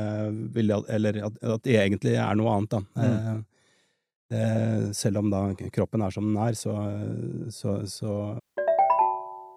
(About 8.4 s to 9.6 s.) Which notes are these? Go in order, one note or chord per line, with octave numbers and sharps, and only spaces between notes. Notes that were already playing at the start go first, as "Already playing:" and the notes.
F#4 D5
E5
C5 G5
B5
F#4 A5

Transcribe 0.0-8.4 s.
vil Eller at, at de egentlig er noe annet, da. Mm. Eh, selv om da kroppen er som den er, så, så, så